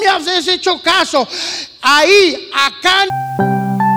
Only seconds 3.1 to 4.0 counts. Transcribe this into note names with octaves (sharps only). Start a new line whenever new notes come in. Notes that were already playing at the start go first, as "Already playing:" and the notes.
Already playing: C3 G5
C3 G3 G5
A5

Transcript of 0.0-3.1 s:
me has hecho caso, ahí Acán